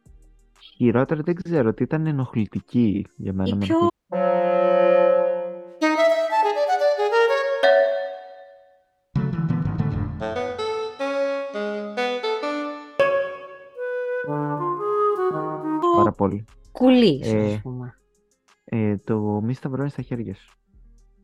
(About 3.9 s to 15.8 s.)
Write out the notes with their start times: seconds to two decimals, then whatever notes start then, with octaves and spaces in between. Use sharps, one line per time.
4.13 F3 F#3
5.81 D#4
5.97 E5
6.10 E5
6.31 A5
6.44 G#4
6.55 D5
6.68 F#5
6.80 D5
6.98 G#4
7.11 A#4
7.29 C#5
7.63 C#5 E5 F#5 A6
9.15 C#3 F#3 A3
9.33 D3 E3
9.49 A#2 D3 E3 B3
9.65 A1 G#2 D#3
9.78 G#2 B2 D3 A3
9.91 F1 F2 A2 D3
10.21 A2
10.35 B3
10.59 A4
11.00 C#4
11.54 G#3
11.97 B3
12.23 A4
12.42 D4
13.00 C#5
13.76 B4
14.26 D3
14.58 F4
14.78 G#4
15.17 F#4
15.33 D#3
15.62 D#4